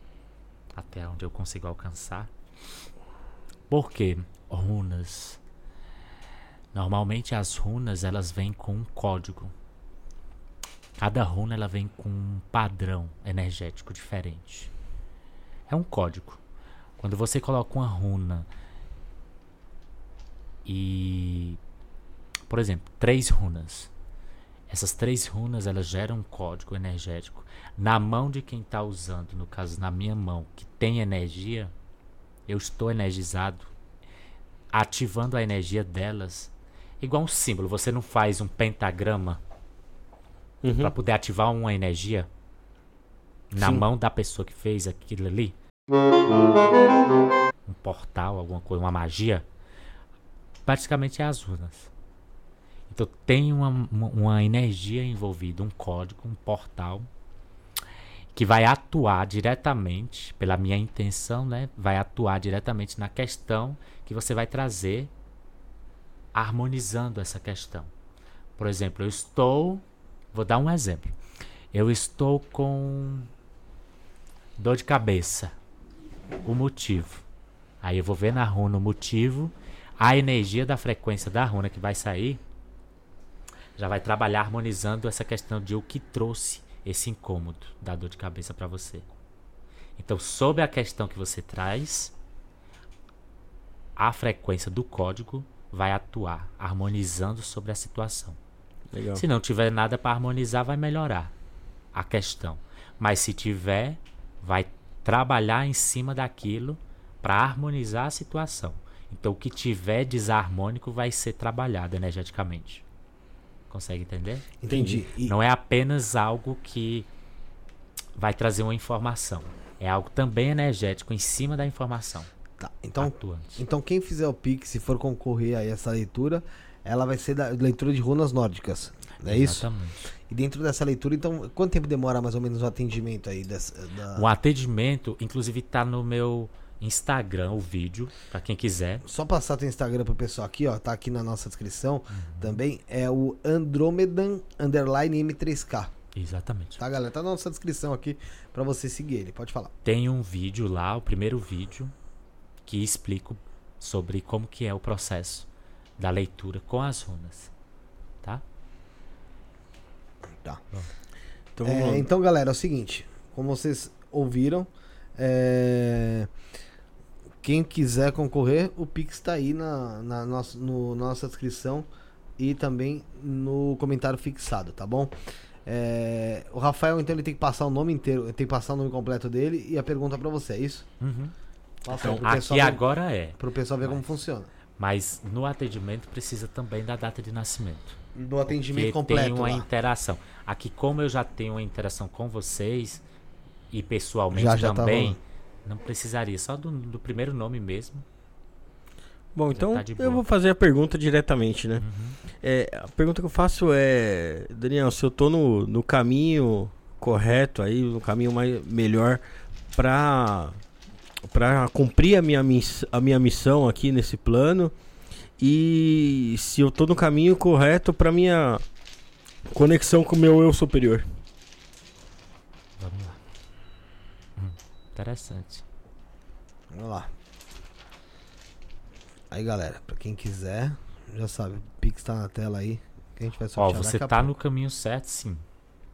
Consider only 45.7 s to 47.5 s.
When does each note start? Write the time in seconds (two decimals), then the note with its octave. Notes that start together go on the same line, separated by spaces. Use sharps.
45.91 C#3
46.11 F4
46.27 A2
46.54 G#3
46.72 B3
46.88 C4
47.07 C3
47.29 C5